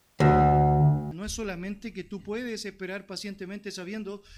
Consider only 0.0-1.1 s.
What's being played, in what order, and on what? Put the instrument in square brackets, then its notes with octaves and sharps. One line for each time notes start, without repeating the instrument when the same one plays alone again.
[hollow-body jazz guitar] D2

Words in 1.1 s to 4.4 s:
no es solamente que tú puedes esperar pacientemente sabiendo